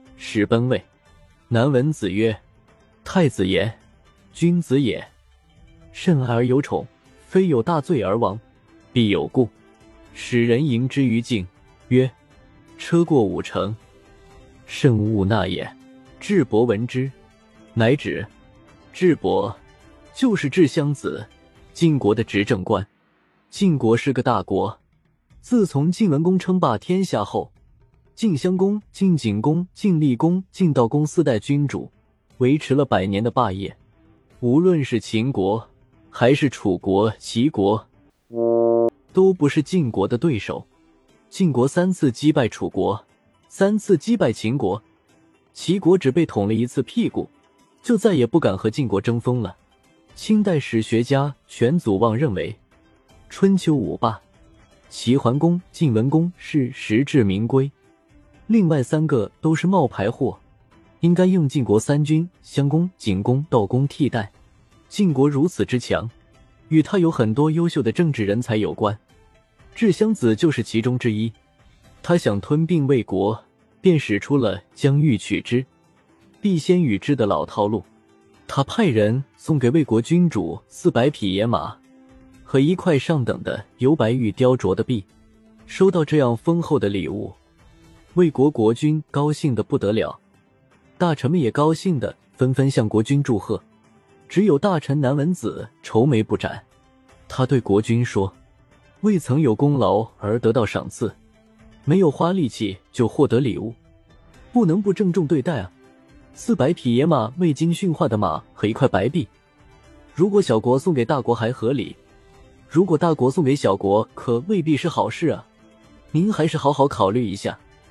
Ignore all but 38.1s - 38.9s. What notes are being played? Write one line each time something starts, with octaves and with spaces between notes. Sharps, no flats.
A#2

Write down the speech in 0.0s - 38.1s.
使奔魏。南文子曰：“太子言，君子也，甚爱而有宠，非有大罪而亡，必有故。使人迎之于境，曰：‘车过五城，甚勿纳也。’智伯闻之，乃止。智伯就是智襄子，晋国的执政官。晋国是个大国。”自从晋文公称霸天下后，晋襄公、晋景公、晋厉公、晋悼公四代君主维持了百年的霸业。无论是秦国还是楚国、齐国，